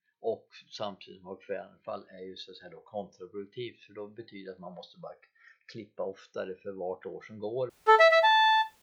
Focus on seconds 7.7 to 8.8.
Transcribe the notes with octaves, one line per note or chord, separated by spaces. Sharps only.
A4
E5
E5
A5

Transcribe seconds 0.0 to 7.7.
och samtidigt ha kvävenfall är ju så att säga då kontraproduktivt för då betyder att man måste bara klippa oftare för vart år som går.